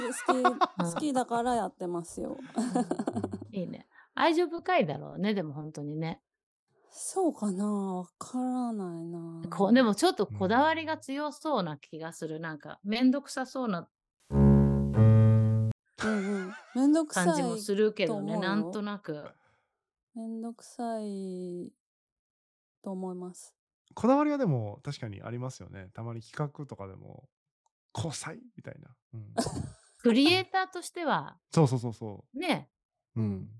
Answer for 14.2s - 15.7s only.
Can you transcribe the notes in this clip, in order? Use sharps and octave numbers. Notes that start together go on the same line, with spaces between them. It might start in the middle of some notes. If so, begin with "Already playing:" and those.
C#2
A2